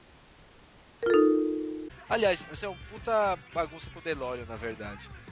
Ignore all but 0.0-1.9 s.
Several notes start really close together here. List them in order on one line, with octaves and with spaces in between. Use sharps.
A#4 F4 A4 D#4